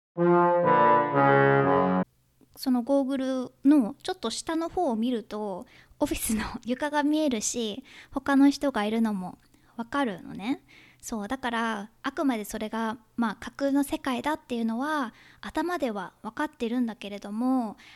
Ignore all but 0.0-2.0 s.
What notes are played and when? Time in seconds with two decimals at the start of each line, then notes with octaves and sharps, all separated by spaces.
0.18 F3
0.64 A#2 D3 B4
1.12 C#2 C#3 G#4
1.64 F#2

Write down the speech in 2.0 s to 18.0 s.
そのゴーグルのちょっと下の方を見るとオフィスの 床が見えるし他の人がいるのもわかるのねそうだからあくまでそれがまあ架空の世界だっていうのは頭では分かってるんだけれども